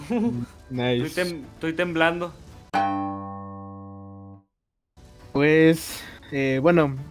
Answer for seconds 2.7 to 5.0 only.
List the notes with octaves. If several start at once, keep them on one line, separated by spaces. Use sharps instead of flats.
G2 G5